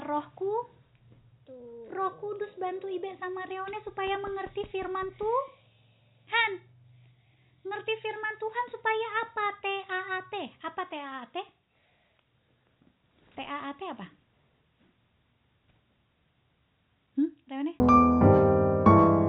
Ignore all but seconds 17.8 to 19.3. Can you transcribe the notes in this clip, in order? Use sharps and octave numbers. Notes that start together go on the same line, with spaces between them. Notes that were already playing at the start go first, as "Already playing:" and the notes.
Already playing: E2 B2 G#3 B3
D6
G2 D#3 G3 C4
G2 E3 G#3 C#6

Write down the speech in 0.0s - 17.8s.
Rohku. tuh Roh Kudus bantu Ibe sama Reone supaya mengerti firman Tuhan. Ngerti firman Tuhan supaya apa? T-A-A-T. Apa T-A-A-T? T-A-A-T apa? Hmm, Reone,